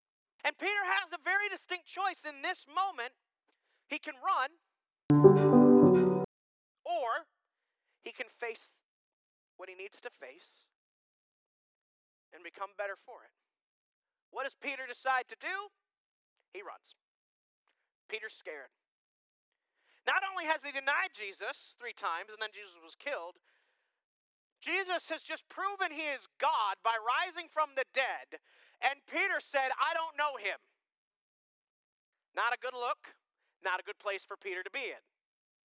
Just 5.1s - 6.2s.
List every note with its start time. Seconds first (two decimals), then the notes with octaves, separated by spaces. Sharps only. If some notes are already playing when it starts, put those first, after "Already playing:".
Already playing: D3
5.24 G3
5.53 B3
5.83 F#3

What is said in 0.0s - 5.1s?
And Peter has a very distinct choice in this moment. He can run,